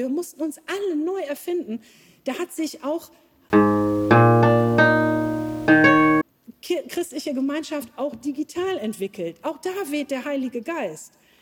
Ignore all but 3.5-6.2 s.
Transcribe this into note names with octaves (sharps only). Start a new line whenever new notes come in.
G#2
A#2
D4
D#4
D#3
C#5